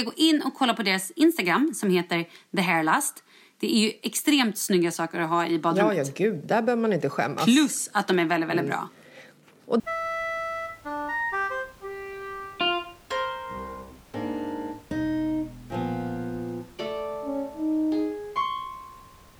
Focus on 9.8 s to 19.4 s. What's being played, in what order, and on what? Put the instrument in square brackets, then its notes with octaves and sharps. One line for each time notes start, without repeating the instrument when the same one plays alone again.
[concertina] E5
D4
A#5
G4
C5
[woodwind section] G4
[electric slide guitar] F4
[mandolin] A#4 C5
[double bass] C2
[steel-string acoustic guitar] G#2 A#3 D4
[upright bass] E1 B2 [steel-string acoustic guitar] D#4
[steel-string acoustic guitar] A#2 F3 B3
[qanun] A3 A4 D5
[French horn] C#4
D#4
[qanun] G#4
[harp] C6 C#6